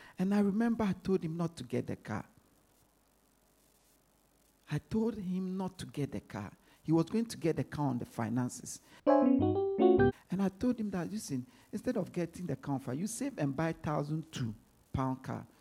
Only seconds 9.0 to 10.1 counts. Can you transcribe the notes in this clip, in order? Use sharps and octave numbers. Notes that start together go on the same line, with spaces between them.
D4 C5 C#5 E5 G#5
B3 C#4
G2 D#4 F#4
G4
A3 C#4 F4 F#4
B1 G#2 C#3 B3 G4 G6